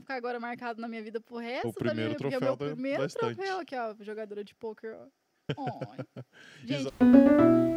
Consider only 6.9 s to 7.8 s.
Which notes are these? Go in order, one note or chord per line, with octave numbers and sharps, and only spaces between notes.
B3
C#4
D4
B2 E4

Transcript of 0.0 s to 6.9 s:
ficar agora marcados na minha vida por resto O da primeiro minha porque é meu da- primeiro da troféu aqui, ó, jogadora de poker, ó. Ai. Gente, Isa-